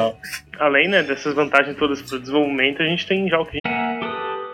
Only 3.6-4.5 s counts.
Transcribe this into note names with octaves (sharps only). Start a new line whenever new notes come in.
A#3 A#4 E5 F#5 G#5
G4 A4 B4 D#6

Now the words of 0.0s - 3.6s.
Além né, dessas vantagens todas para o desenvolvimento, a gente tem já o que a